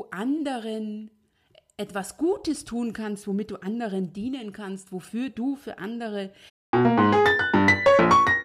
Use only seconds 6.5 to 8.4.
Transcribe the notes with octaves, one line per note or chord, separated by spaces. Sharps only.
B2
A#3
G#2
G#4
A6
F#6
G2
B6
C#5
A#1
C#6
A#6